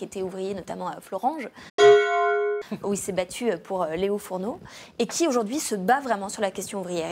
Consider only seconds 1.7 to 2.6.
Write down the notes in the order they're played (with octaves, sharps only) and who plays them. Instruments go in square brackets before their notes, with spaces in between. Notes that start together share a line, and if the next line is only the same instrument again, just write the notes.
[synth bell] G#4 F5 C6 F6 F#6 C#7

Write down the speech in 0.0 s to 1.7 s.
été ouvrier notamment à Florange,